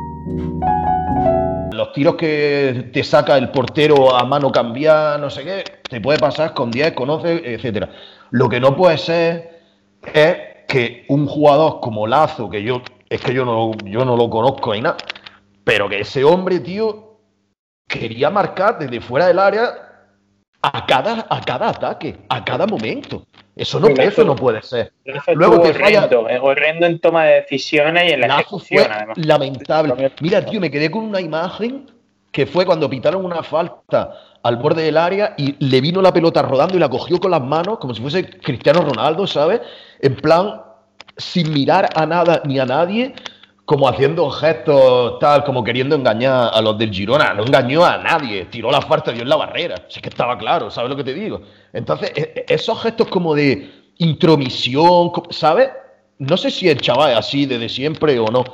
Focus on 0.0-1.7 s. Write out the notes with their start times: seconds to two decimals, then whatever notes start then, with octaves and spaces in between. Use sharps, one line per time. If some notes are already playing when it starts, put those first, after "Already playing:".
Already playing: D#2 C#3 F#3 A#5
0.25 E2 D#3 F#3
0.62 F#5
0.67 G#5
0.83 G#5
0.87 F#5
1.07 E1 E2 C#3 F#3 G#5
1.16 F#5
1.26 E5
1.34 F#5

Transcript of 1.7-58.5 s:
Los tiros que te saca el portero a mano cambiada, no sé qué, te puede pasar con 10, con 11, etcétera. Lo que no puede ser es que un jugador como Lazo, que yo es que yo no, yo no lo conozco ni nada, pero que ese hombre, tío, quería marcar desde fuera del área a cada, a cada ataque, a cada momento. Eso no, eso no puede ser. Luego te falla. Horrendo, en toma de decisiones y en la ejecución, además. Lamentable. Mira, tío, me quedé con una imagen que fue cuando pitaron una falta al borde del área y le vino la pelota rodando y la cogió con las manos, como si fuese Cristiano Ronaldo, ¿sabes? En plan, sin mirar a nada ni a nadie, como haciendo gestos tal, como queriendo engañar a los del Girona. No engañó a nadie, tiró la falta, dio en la barrera. Así que estaba claro, ¿sabes lo que te digo? Entonces, e, e, esos gestos como de intromisión, ¿sabes? No sé si el chaval es así desde siempre o no,